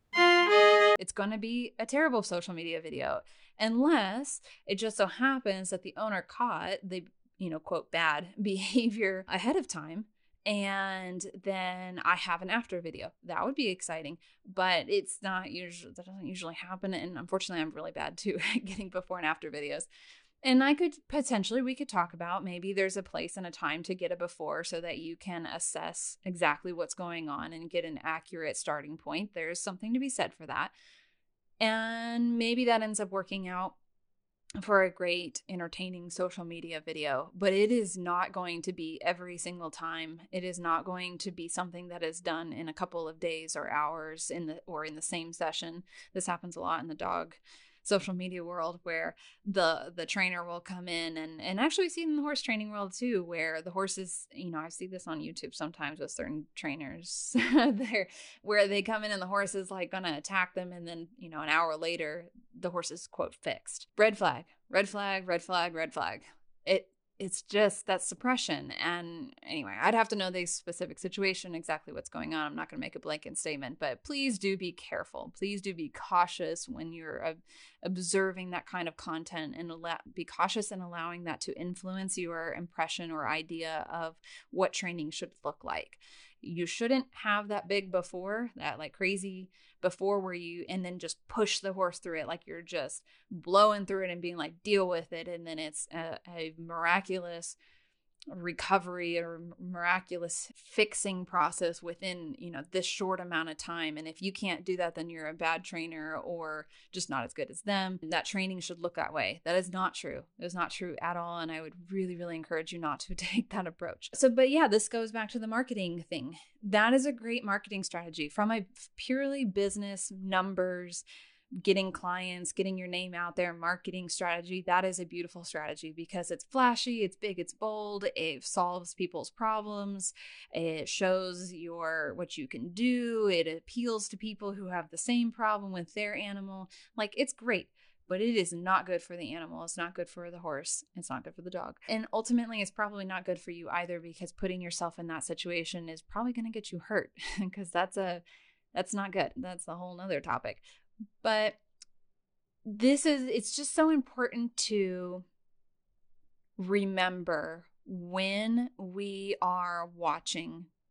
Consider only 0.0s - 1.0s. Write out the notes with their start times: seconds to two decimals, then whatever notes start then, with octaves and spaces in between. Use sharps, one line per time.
0.14 F4 C6
0.49 G#4 D#5